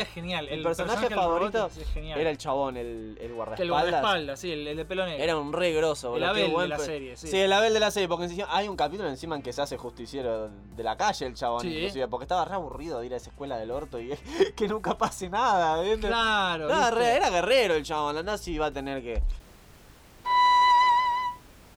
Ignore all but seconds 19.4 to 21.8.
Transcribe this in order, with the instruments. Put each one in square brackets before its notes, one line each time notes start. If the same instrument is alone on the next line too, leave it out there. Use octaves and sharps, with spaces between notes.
[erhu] B5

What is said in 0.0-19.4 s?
es genial. El, personaje, favorito es genial. era el chabón, el, el Que el guardaespaldas. guardaespaldas, sí, el, el de pelo negro. Era un re grosso, El boludo, qué Abel de la serie, sí. el Abel de la serie, porque encima hay un capítulo encima en que se hace justiciero de la calle el chabón, Sí. inclusive, porque estaba re aburrido de ir a esa escuela del orto y que nunca pase nada. Claro. Era guerrero el chabón, la nazi iba a tener que...